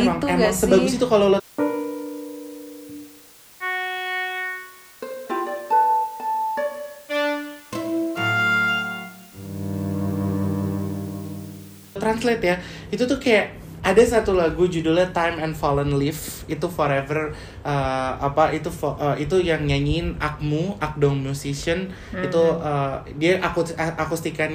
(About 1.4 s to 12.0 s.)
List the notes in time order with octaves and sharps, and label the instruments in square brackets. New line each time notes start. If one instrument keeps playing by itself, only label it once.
[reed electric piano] D4 A#4 B4
[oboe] F#4
[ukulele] C5
E4 F4 G4
D5
B4 A5
A5
C#5 D5
[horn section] D4
[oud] E4 C5
[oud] A2 F#3 [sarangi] F5
[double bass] G2 D#3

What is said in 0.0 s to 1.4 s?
emang gitu emang gak sih? sebagus itu kalau lo